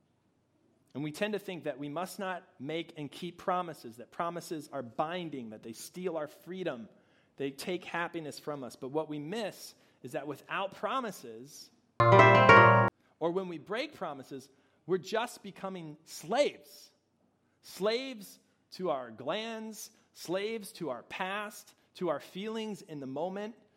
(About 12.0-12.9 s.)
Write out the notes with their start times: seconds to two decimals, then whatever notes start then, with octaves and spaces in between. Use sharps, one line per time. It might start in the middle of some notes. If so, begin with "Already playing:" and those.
Already playing: A#2 F4
12.12 G3
12.19 C5 E5
12.35 C4
12.49 A#4 C#5
12.56 A#2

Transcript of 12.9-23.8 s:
or when we break promises, we're just becoming slaves slaves to our glands, slaves to our past, to our feelings in the moment,